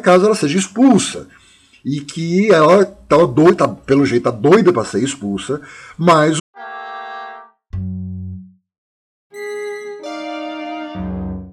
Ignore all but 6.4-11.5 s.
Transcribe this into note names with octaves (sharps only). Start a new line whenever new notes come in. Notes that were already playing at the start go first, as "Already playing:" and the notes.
A3 A#3 G4
F#2
G#4 B6 C7
D#4 D5 F5
C#2 F#2